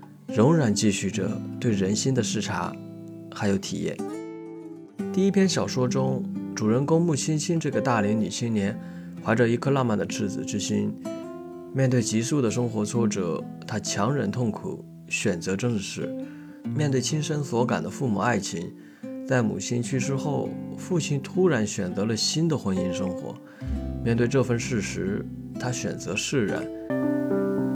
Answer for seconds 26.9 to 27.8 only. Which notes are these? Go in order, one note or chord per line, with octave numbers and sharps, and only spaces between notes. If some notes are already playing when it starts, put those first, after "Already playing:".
Already playing: C3 D5
D4
G3
C3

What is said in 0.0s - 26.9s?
仍然继续着对人心的视察，还有体验。第一篇小说中，主人公穆青青这个大龄女青年，怀着一颗浪漫的赤子之心。面对急速的生活挫折，他强忍痛苦，选择正视；面对亲身所感的父母爱情，在母亲去世后，父亲突然选择了新的婚姻生活。面对这份事实，他选择释然，